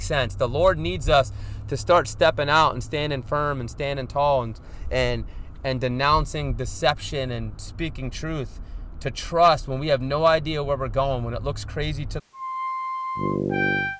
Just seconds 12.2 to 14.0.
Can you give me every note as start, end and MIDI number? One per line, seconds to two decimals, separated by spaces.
12.36 13.36 84
13.17 13.88 31
13.52 13.93 79